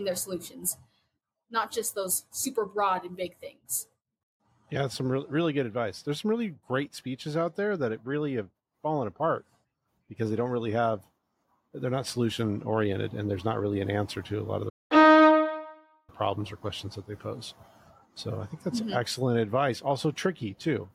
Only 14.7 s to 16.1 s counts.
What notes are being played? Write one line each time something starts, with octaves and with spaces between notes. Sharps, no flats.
D#4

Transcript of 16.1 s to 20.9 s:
problems or questions that they pose. So I think that's mm-hmm. excellent advice. Also tricky too.